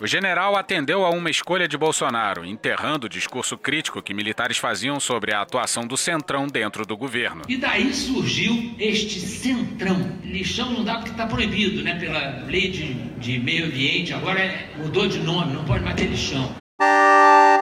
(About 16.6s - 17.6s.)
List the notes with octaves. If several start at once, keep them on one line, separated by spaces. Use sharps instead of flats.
D4 G4 A5 A#5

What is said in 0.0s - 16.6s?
O general atendeu a uma escolha de Bolsonaro, enterrando o discurso crítico que militares faziam sobre a atuação do Centrão dentro do governo. E daí surgiu este centrão. Lixão não dá porque está proibido, né? Pela lei de, de meio ambiente, agora é- mudou de nome, não pode mais ter lixão.